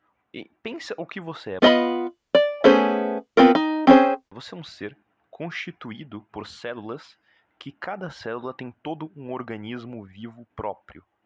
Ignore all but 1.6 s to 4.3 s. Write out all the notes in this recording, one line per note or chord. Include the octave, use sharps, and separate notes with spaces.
B3 F4 D#5 A#5 B5
D5
A3 B3 C#4 G#4 C5
B3 C4 F4 A#4
D#4
C4 C#4 G#4 C5